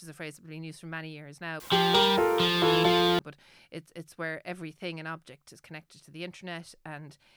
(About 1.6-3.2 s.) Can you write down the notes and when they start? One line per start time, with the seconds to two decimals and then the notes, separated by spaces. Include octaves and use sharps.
1.72 F3 G4
1.94 G3 G4 A#4
2.18 F4 A4
2.40 F3
2.62 E3 F4 A4
2.85 F3 F4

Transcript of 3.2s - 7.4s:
But it's it's where everything an object is connected to the internet, and